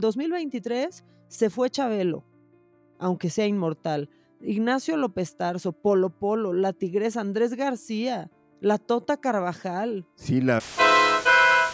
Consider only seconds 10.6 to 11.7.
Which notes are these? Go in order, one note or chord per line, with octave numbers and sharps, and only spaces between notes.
G#2 F4 B4 C5 E5
E4 B4 C5 E5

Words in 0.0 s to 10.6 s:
2023 se fue Chabelo, aunque sea inmortal. Ignacio López Tarso, Polo Polo, la tigresa Andrés García, la Tota Carvajal. Sí, la